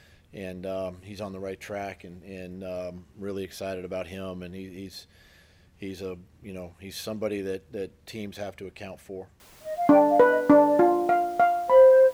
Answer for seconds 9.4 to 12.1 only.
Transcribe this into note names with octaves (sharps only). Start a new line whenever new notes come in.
D#5
F5
D4 G5
F5
B4
D#5
D4 D5
F4
F5
F5
C5 B5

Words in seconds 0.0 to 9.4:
and um, he's on the right track, and and um, really excited about him. And he, he's he's a you know he's somebody that that teams have to account for.